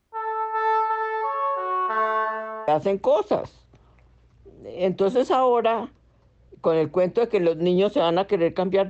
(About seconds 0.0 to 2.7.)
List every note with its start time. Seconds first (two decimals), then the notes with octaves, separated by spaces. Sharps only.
0.14 A4
0.53 A4
0.89 A4
1.23 C#5
1.57 F#4
1.89 A3
2.26 A3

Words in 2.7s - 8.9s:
hacen cosas. Entonces ahora, con el cuento de que los niños se van a querer cambiar